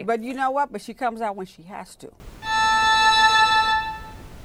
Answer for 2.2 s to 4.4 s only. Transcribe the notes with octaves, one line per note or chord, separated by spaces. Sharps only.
A5 E6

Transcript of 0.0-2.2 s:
But you know what? But she comes out when she has to.